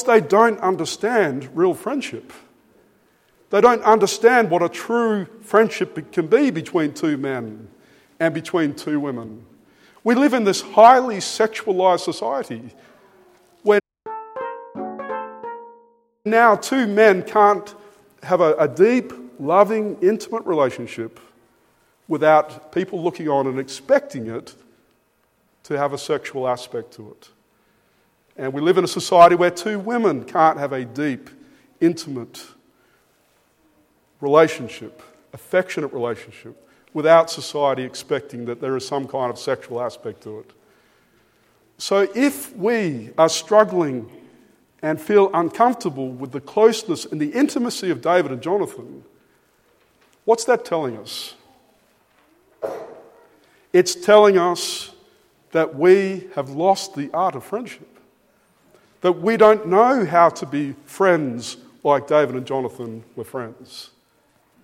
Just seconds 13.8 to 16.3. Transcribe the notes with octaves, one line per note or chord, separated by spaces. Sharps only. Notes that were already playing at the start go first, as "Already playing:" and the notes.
A4
C5
A#4
A3 C#4 F#4
C#5
A4 C5
A#4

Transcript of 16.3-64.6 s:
now two men can't have a, a deep, loving, intimate relationship without people looking on and expecting it to have a sexual aspect to it. And we live in a society where two women can't have a deep, intimate relationship, affectionate relationship, without society expecting that there is some kind of sexual aspect to it. So if we are struggling and feel uncomfortable with the closeness and the intimacy of David and Jonathan, what's that telling us? It's telling us that we have lost the art of friendship, that we don't know how to be friends like David and Jonathan were friends.